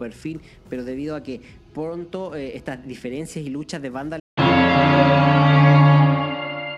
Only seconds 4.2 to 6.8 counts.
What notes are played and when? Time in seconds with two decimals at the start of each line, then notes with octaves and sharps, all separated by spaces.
4.39 F2 C#4 D4 F5
4.74 D3